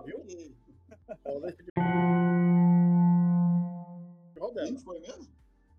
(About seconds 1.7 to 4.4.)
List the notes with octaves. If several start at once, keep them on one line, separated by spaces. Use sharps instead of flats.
F3 F#5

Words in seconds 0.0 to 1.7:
viu? Roda de